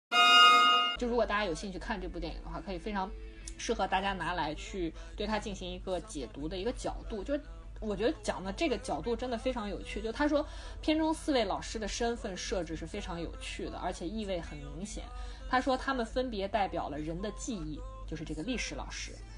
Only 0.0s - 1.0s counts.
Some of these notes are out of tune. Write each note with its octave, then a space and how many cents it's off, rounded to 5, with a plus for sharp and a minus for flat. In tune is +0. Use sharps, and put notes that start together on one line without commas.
F5 +25 D#6 +0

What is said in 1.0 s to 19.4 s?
就如果大家有兴趣看这部电影的话，可以非常适合大家拿来去对它进行一个解读的一个角度，就是。我觉得讲的这个角度真的非常有趣。就他说，片中四位老师的身份设置是非常有趣的，而且意味很明显。他说他们分别代表了人的记忆，就是这个历史老师；